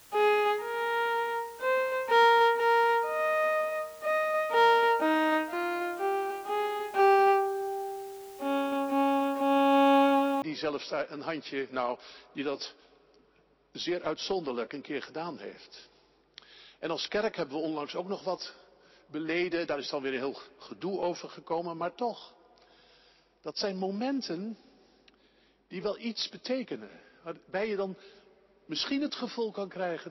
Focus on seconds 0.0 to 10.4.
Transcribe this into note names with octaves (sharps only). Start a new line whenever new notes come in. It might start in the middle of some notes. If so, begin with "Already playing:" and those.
G#4
A#4
C5
A#4
A#4
D#5
D#5
A#4
D#4
F4
G4
G#4
G4
C#4
C#4
C#4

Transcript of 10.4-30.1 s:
die zelfs daar een handje, nou, die dat zeer uitzonderlijk een keer gedaan heeft. En als kerk hebben we onlangs ook nog wat beleden. Daar is dan weer een heel gedoe over gekomen, maar toch. Dat zijn momenten die wel iets betekenen. Waarbij je dan misschien het gevoel kan krijgen